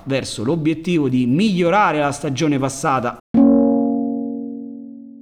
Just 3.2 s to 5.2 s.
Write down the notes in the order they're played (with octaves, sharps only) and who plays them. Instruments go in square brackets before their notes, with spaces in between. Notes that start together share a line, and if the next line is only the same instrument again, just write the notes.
[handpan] A#3 C#4